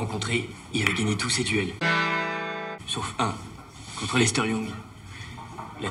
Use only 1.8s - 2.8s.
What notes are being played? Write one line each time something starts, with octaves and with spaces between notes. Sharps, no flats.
E3 G3 A3